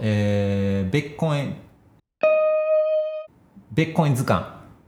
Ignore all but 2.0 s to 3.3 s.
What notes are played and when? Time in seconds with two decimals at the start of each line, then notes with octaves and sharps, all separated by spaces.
2.23 D#5